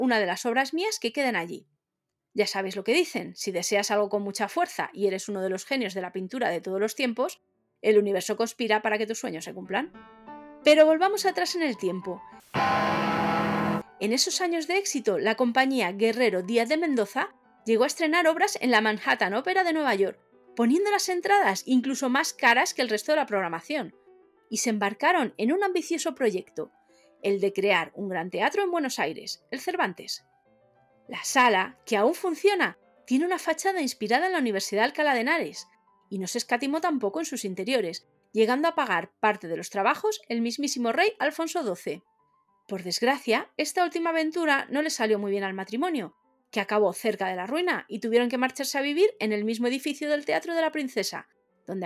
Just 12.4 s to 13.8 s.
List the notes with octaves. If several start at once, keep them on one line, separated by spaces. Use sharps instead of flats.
A#2 E3 G#3 E4 F4 G5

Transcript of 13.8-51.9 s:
En esos años de éxito, la compañía Guerrero Díaz de Mendoza llegó a estrenar obras en la Manhattan Opera de Nueva York, poniendo las entradas incluso más caras que el resto de la programación, y se embarcaron en un ambicioso proyecto, el de crear un gran teatro en Buenos Aires, el Cervantes. La sala, que aún funciona, tiene una fachada inspirada en la Universidad Alcalá de Henares, y no se escatimó tampoco en sus interiores, llegando a pagar parte de los trabajos el mismísimo rey Alfonso XII. Por desgracia, esta última aventura no le salió muy bien al matrimonio, que acabó cerca de la ruina y tuvieron que marcharse a vivir en el mismo edificio del Teatro de la Princesa, donde